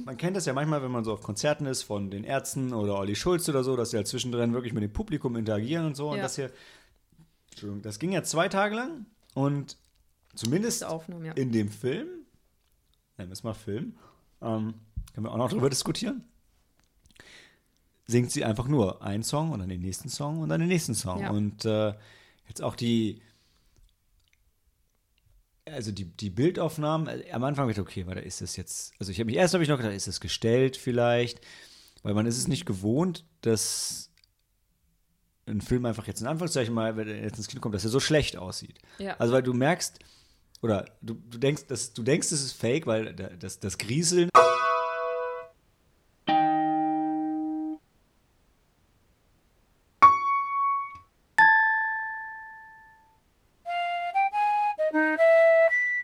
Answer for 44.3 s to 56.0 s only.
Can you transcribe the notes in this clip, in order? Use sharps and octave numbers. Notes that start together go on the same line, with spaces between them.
B4 E5 C#6 D#6
D#4 G5
C#6
A5 G#6 A6
F5
G5
G#5
D#5
D#4
E5
B6